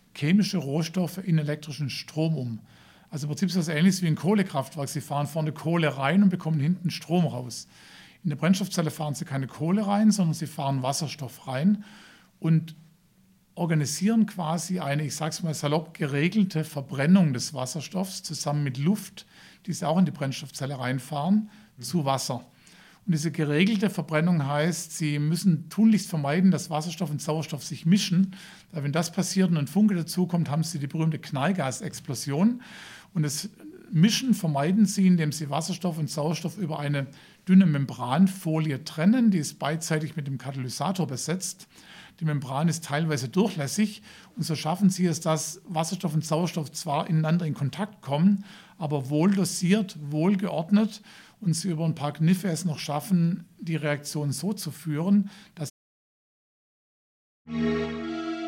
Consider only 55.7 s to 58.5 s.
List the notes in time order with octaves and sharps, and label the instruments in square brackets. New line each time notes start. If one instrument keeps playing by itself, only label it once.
[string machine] D#2 A#3 G#4 E5 C#6 A#6
E4 E5 F5